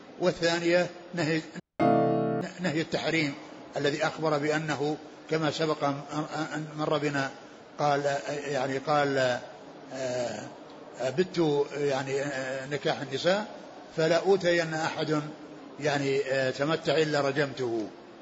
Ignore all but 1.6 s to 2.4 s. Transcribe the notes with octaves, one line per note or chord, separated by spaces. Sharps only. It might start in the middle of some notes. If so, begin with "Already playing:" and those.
C3 E3 A3 D4 D#5 F5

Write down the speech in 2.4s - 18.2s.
نهي التحريم الذي أخبر بأنه كما سبق أن مر بنا قال يعني قال آه بت يعني نكاح النساء فلا أوتين أحد يعني تمتع إلا رجمته.